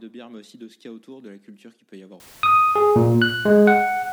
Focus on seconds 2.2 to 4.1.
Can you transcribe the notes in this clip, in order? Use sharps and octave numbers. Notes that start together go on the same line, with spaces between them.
D#6
G#4
A#2
F#6
G#3
F#5